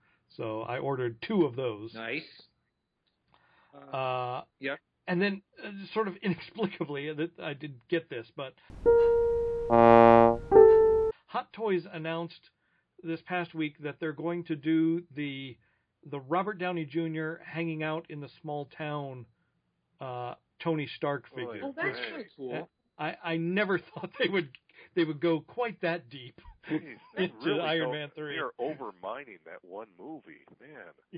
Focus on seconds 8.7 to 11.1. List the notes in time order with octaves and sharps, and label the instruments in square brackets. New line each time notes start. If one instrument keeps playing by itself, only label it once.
[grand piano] A#4
[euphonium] A#2
[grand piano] G4
A4